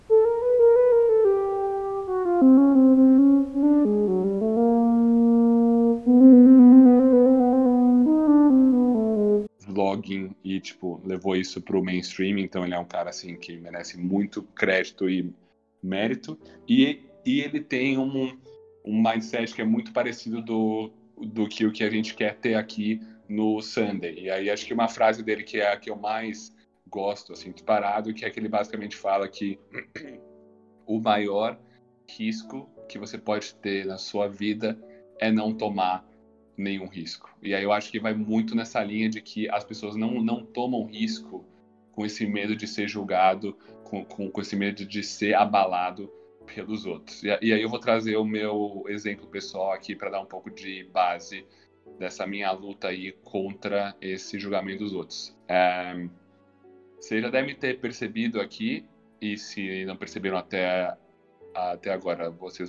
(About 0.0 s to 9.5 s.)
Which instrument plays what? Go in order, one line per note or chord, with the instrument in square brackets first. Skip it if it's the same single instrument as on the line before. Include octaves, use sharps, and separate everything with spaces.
[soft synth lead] A4
A#4
B4
A#4
B4
A#4
A4
G4
F#4
F4
C4
C#4
C4
C4
C#4
C#4
D4
G#3
F#3
G3
A3
A#3
B3
C4
B3
C4
B3
C4
B3
C4
B3
C4
B3
C4
B3
D#4
D4
C4
B3
A3
G#3